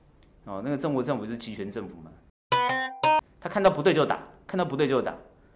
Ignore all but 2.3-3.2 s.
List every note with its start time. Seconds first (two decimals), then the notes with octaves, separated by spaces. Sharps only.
2.52 B3
2.69 C4
3.04 D#4